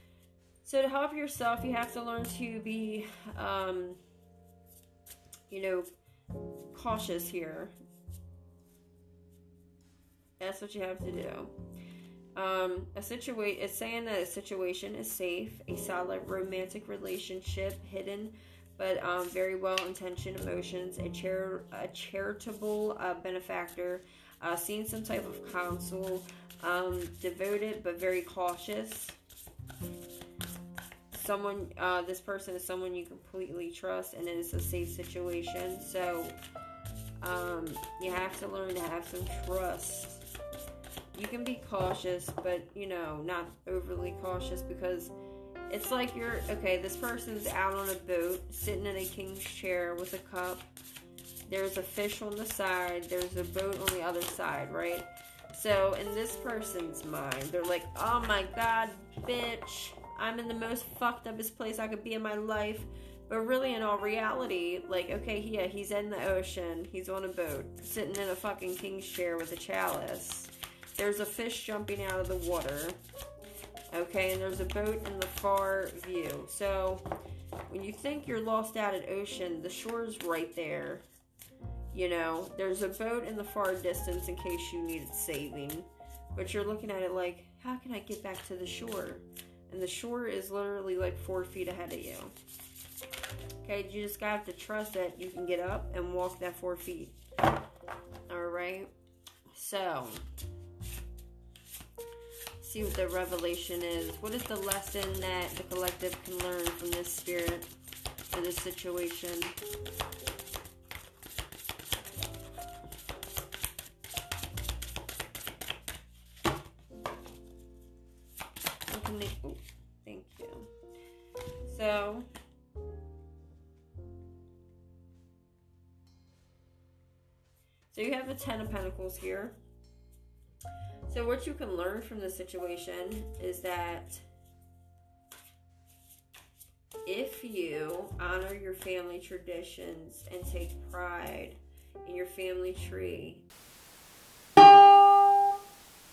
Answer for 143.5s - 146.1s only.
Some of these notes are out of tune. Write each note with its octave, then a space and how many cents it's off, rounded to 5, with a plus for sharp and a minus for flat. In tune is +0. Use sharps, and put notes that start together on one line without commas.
G4 +35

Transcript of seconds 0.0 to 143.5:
So to help yourself, you have to learn to be, um, you know, cautious here. That's what you have to do. Um, a situation it's saying that a situation is safe, a solid romantic relationship, hidden but um, very well intentioned emotions, a, char- a charitable uh, benefactor, uh, seeing some type of counsel, um, devoted but very cautious. Someone, uh, this person is someone you completely trust, and it is a safe situation. So, um, you have to learn to have some trust. You can be cautious, but you know, not overly cautious because it's like you're okay, this person's out on a boat, sitting in a king's chair with a cup. There's a fish on the side, there's a boat on the other side, right? So, in this person's mind, they're like, oh my god, bitch, I'm in the most fucked upest place I could be in my life. But really, in all reality, like, okay, yeah, he's in the ocean, he's on a boat, sitting in a fucking king's chair with a chalice. There's a fish jumping out of the water. Okay, and there's a boat in the far view. So when you think you're lost out at ocean, the shore's right there. You know, there's a boat in the far distance in case you needed saving. But you're looking at it like, how can I get back to the shore? And the shore is literally like four feet ahead of you. Okay, you just gotta have to trust that you can get up and walk that four feet. Alright? So, see what the revelation is. What is the lesson that the collective can learn from this spirit or this situation? Thank you. So, so you have the Ten of Pentacles here. So, what you can learn from this situation is that if you honor your family traditions and take pride in your family tree